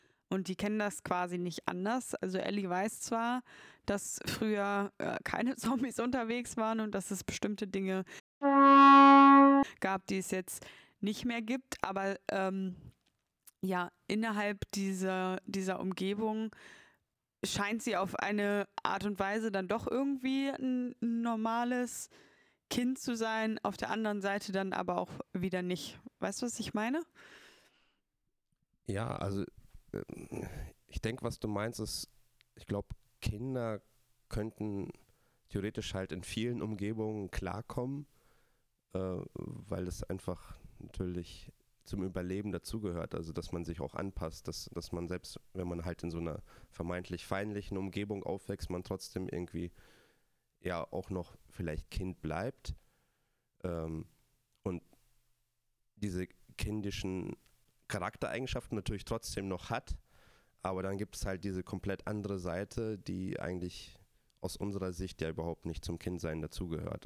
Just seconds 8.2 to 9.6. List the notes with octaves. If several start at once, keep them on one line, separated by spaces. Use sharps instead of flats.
C#4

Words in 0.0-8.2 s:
und die kennen das quasi nicht anders. Also Ellie weiß zwar, dass früher äh, keine Zombies unterwegs waren und dass es bestimmte Dinge